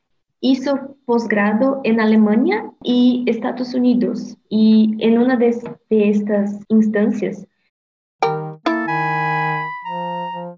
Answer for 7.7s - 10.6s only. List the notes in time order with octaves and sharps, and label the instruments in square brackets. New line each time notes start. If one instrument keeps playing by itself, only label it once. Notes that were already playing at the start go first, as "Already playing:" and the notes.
[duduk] D#3 [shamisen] G3 A#4 G5
[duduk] A#3 [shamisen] E4 [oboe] A4
[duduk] D#3 [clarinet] G#5 [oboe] B5
[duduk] F3 [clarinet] A#5
[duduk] F3